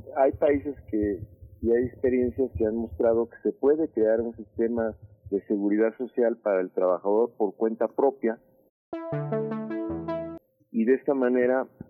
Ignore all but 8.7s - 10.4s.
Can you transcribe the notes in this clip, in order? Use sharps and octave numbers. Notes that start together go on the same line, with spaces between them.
E4
D3
A3
A3
E4
E2
E4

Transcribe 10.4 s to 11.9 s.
y de esta manera